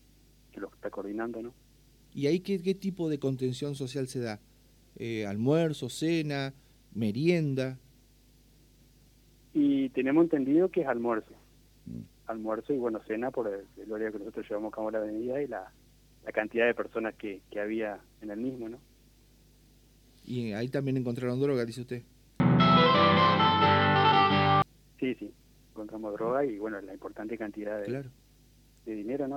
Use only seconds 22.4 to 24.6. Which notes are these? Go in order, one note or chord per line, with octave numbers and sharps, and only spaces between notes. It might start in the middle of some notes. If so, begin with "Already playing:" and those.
Already playing: E2 C3 F#3
E5
B4
C5
G2 E3 G3 D5
C5
A4
G2 D3 G3 A4
G4
A4
G4
G2 D3 G3 G4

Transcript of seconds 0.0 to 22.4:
que lo está coordinando, ¿no? ¿Y ahí qué, qué tipo de contención social se da? Eh, ¿Almuerzo, cena, merienda? Y tenemos entendido que es almuerzo. Mm. Almuerzo y bueno, cena por el, el horario que nosotros llevamos a cabo la avenida y la, la cantidad de personas que, que había en el mismo, ¿no? ¿Y ahí también encontraron droga, dice usted?